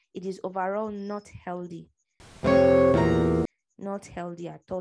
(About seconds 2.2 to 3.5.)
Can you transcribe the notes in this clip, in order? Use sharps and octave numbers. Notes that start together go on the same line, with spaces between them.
F2 C3 F4 C#5
E2 A#2 F4 A#5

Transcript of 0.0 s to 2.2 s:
it is overall not healthy